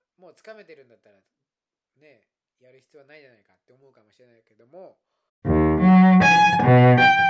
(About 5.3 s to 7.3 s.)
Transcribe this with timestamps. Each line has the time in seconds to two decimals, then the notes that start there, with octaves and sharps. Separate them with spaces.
5.45 D#2
5.80 F#3
6.22 G#5
6.62 B2
6.99 G5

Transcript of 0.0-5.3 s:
もう掴めてるんだったら、ね、やる必要はないじゃないかって思うかもしれないけども、